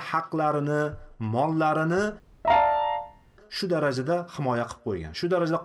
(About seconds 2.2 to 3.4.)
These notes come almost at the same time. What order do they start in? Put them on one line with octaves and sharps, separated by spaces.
E5 A#5 F5 A5 D5